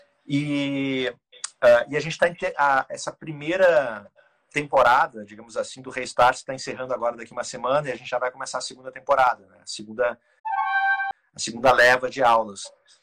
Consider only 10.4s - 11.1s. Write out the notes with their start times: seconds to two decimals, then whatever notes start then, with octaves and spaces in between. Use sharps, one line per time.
10.45 A5
10.51 G5
10.57 C#6
10.63 G5